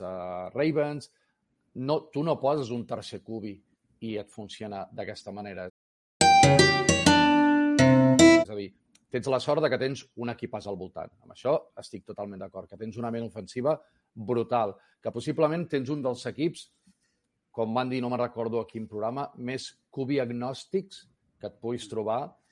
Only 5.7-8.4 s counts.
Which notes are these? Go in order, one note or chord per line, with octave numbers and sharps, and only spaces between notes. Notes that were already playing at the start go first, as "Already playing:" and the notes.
G5
C#3
G4
C#5
D4
C3
E4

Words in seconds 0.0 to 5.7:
uh, Ravens. No, tu no poses un tercer cubi i et funciona d'aquesta manera.